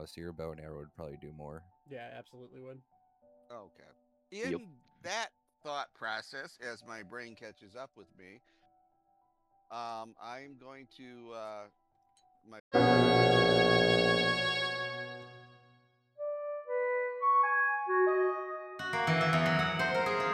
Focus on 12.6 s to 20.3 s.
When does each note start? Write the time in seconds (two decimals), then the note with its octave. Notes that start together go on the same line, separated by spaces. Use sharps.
12.74 A#1 B2 B3 C#4 C#5
16.18 D5
16.68 B4
17.22 C#6
17.43 G#5
17.88 F#4
18.07 D#5
18.79 F#4
18.93 A#3
19.07 E3
19.21 E5
19.33 E2
19.46 F#3
19.59 F#5
19.79 C5
19.95 A#4
20.06 G#4
20.20 F4